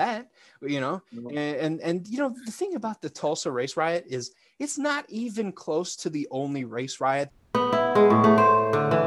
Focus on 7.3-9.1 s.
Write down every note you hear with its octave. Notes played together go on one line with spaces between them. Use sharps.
B3
E4
G#3
A2
A3
C5
D3
E3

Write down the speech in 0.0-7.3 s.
that, you know. No. And, and and you know the thing about the Tulsa race riot is it's not even close to the only race riot